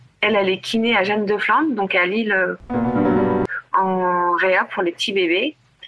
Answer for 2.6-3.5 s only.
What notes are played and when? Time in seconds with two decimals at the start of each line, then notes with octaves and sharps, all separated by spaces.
2.70 B3
2.74 A#2 A#3
2.84 B2 B3
2.95 G2 G3
3.05 F#3
3.16 G2 G3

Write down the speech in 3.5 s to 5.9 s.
en réa pour les petits bébés.